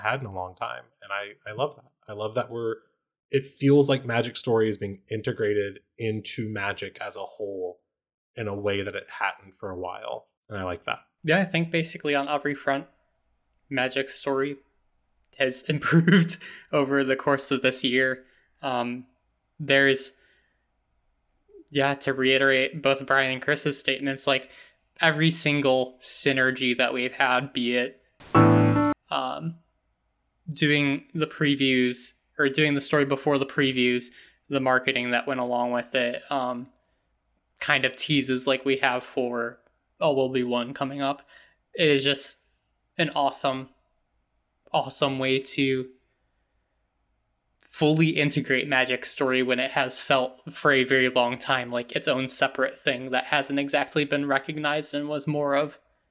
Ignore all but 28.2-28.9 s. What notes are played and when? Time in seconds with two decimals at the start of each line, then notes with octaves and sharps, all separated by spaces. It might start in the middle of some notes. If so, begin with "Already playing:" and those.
28.35 A2 E3 B3 D4 C#6 E6
28.76 D4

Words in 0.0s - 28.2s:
had in a long time, and I I love that. I love that we're. It feels like Magic Story is being integrated into Magic as a whole in a way that it hadn't for a while, and I like that. Yeah, I think basically on every front, Magic Story has improved over the course of this year. Um, there's, yeah, to reiterate both Brian and Chris's statements, like every single synergy that we've had, be it